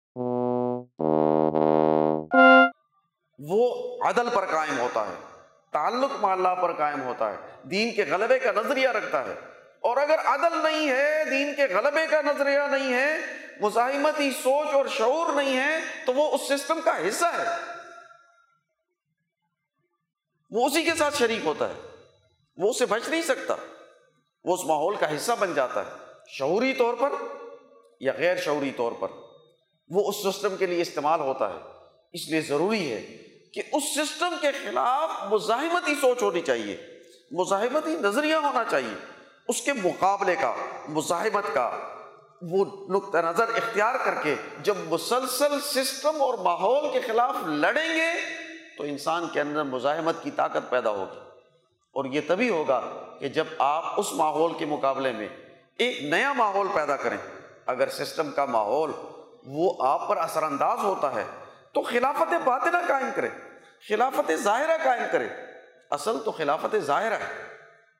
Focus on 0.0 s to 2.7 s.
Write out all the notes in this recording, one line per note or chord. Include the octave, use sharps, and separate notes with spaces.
B2
D#2
D#2
C4 F5